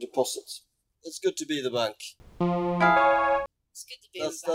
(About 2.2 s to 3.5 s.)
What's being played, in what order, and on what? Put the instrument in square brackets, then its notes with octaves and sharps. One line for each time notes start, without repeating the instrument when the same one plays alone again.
[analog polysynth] F3
[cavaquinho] E4 G#4 F5
[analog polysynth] C#5 G#5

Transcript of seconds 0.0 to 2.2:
deposit. It's good to be the bank.